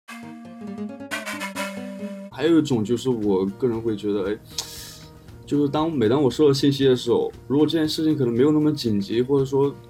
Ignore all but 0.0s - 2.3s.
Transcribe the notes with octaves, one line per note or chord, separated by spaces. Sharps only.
A#3
D#3
F3
G#3
G3
G#3
C#4
C#4
A3 D4
G#3
D4
G3
G3 C#4
B3
G#3